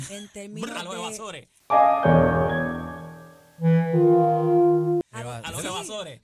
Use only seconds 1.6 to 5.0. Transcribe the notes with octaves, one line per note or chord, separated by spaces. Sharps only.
D#5 F5 G#5 A5 D6
E1 E2 C#5 D5 G6
G#6
E3
D#3 F4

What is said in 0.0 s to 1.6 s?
en términos a los de- evasores.